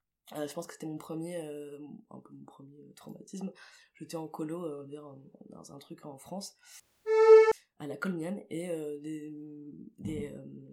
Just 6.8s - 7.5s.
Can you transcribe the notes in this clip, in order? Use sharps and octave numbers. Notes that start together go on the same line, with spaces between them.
A4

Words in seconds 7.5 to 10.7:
à la Colmiane, et euh, des, des, euh,